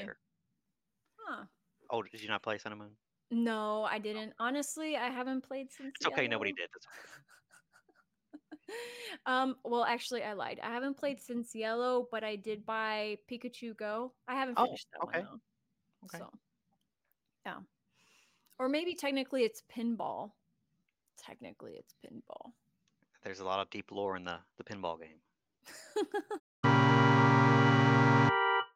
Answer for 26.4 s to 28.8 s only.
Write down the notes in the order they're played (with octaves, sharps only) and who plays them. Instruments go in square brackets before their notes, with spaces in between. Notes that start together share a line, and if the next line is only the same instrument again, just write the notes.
[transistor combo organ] A#2 C#3 [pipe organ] G4 A#4 B5